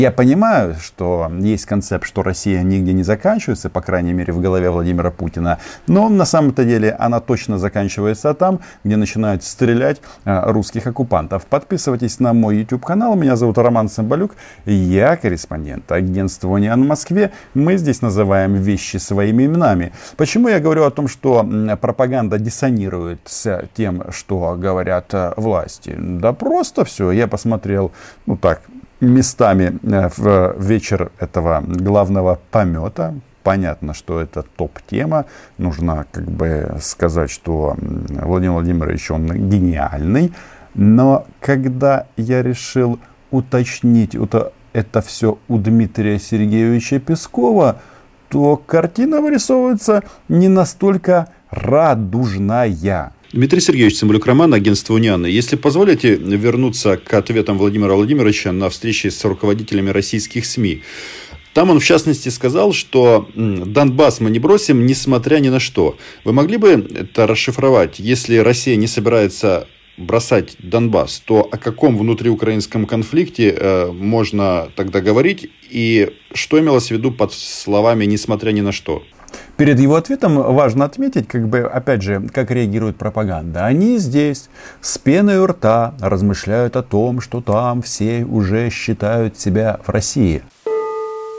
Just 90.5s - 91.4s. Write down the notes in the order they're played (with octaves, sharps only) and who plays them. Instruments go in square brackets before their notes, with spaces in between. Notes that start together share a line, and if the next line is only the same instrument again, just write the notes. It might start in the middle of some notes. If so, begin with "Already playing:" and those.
[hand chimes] A4